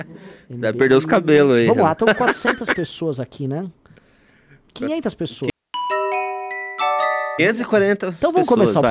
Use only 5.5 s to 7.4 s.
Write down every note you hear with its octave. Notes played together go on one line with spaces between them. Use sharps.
B5
G4 D#5 E6 A#6
F#5 D#7
B6
D5 F#5 A5 D6 E6
D#5 D#6 A6 B6